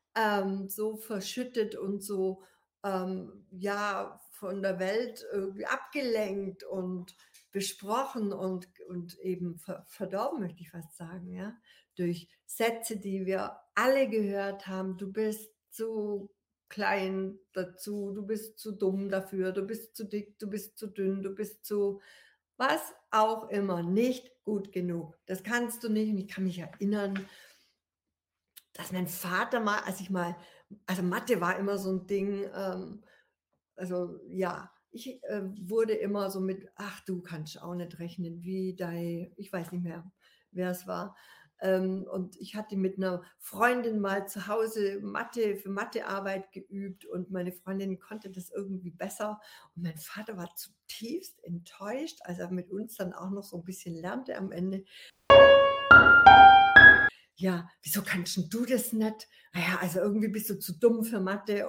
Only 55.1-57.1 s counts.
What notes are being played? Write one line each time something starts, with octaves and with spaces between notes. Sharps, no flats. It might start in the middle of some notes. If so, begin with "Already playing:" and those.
C#5
F6
G5
G#6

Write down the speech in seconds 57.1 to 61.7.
Ja, wieso kannst du das nicht? Naja, also irgendwie bist du zu dumm für Mathe.